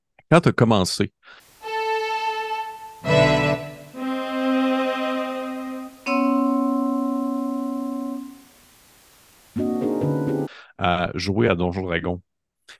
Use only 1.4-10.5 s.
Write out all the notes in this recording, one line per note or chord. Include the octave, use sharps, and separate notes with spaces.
A4
B1 D3 B4 E5
C4 D#5
B3 C#4 C#5 F#5 C6 E6
A#3 C4 D4 F#4 D#5
D4 D#4 G#4 A#4 C5
D3 C#4 B4
C4 D#4 F4 G4 G#4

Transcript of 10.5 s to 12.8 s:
à jouer à Donjon Dragon,